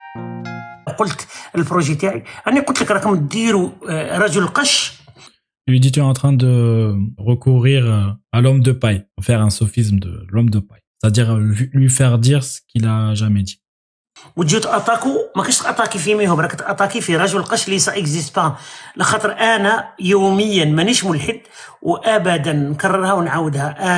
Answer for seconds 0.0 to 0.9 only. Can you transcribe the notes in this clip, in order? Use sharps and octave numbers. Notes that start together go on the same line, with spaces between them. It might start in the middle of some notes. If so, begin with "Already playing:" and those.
Already playing: G5 A#5
A#2 F3
F5 G#5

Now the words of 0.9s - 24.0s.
قلت البروجي تاعي راني قلت لك راكم ديروا آه، رجل قش Il lui dit tu es en train de recourir euh, à l'homme de paille, faire un sophisme de l'homme de paille, c'est-à-dire euh, lui lui faire dire ce qu'il a jamais dit. وتجيو تاتاكو ما كاش تأتاكي في ميهم راك تأتاكي في رجل قش ليس اكزيست با لخاطر أنا يوميا مانيش ملحد وابدا نكررها ونعاودها